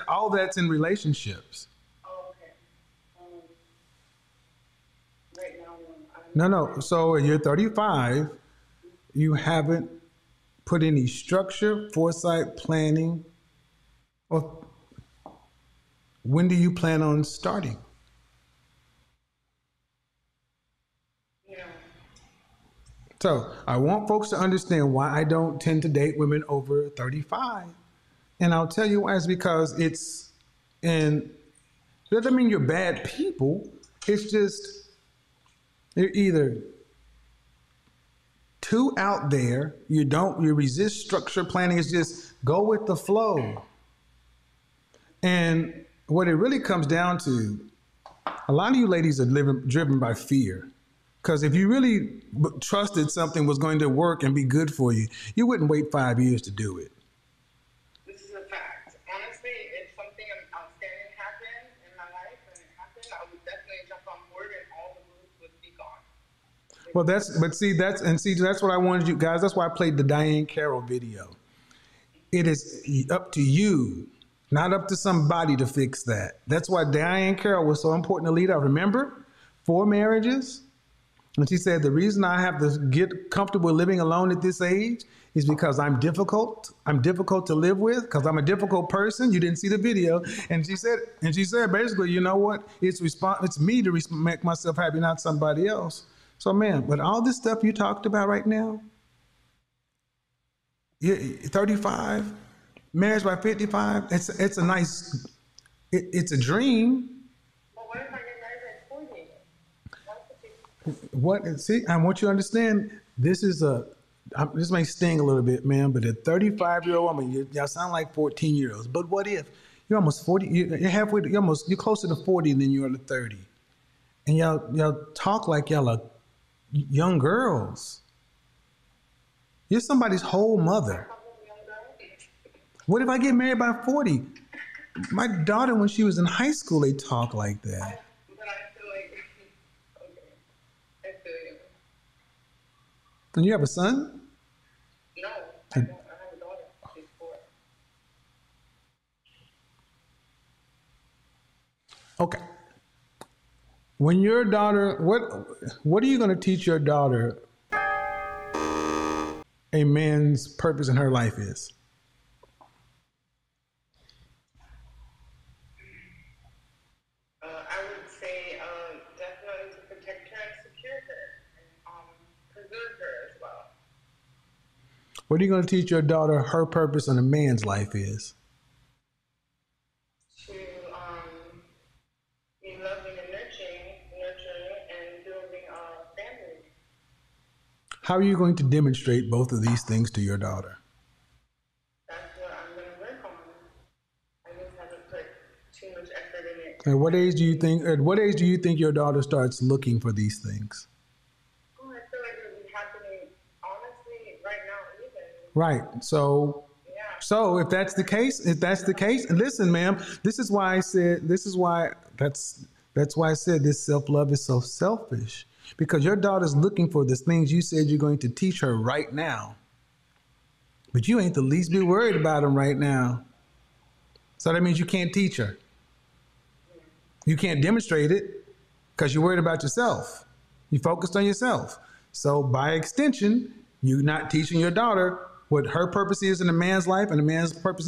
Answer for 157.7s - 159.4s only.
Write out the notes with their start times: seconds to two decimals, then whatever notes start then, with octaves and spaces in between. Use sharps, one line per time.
157.72 G#4 D5 G5
158.54 D#2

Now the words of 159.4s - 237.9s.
a man's purpose in her life is? Uh, I would say uh, definitely to protect her and secure her and um, preserve her as well. What are you going to teach your daughter her purpose in a man's life is? To um, be loving and nurturing, nurturing and building a family. How are you going to demonstrate both of these things to your daughter? That's what I'm going to work on. I just haven't put too much effort in it. At what age do you think? At what age do you think your daughter starts looking for these things? Oh, I feel like it would be happening, honestly, right now, even. Right. So So if that's the case, if that's the case, listen, ma'am, this is why I said this is why that's that's why I said this self-love is so selfish. Because your daughter's looking for the things you said you're going to teach her right now. But you ain't the least bit worried about them right now. So that means you can't teach her. You can't demonstrate it because you're worried about yourself. You focused on yourself. So by extension, you're not teaching your daughter what her purpose is in a man's life and a man's purpose